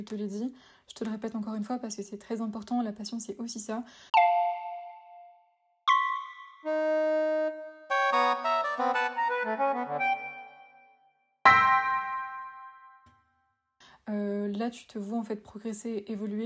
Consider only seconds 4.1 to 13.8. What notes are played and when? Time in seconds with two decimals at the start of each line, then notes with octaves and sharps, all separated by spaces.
4.14 F5 A5
5.88 C6 C#6 B6
6.65 D#4
7.90 C#5 G5
8.13 B3 C#5 A#5 D#6
8.44 E5 A#5
8.64 D5
8.79 B3 C4
8.95 B4 F#5 A5
9.17 A#5
9.30 B4
9.45 A3
9.58 C#4
9.73 B3
9.86 D3
9.99 G5
11.45 G5 C6 E6 G6 A#6 B6